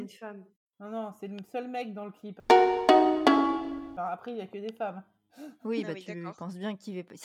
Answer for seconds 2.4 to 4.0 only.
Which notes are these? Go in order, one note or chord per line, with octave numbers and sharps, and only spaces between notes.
F#4 A#4
D#4 F#4
C#4 E4